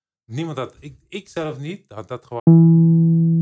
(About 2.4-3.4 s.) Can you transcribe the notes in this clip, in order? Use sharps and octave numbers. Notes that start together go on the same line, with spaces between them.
E3